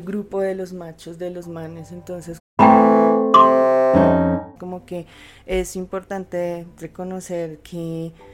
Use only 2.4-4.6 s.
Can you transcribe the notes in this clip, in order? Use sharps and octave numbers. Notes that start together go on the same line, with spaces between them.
E3 A3 C4 G5 A#5 B5
C3 C6 D6
F2 C#4 D#4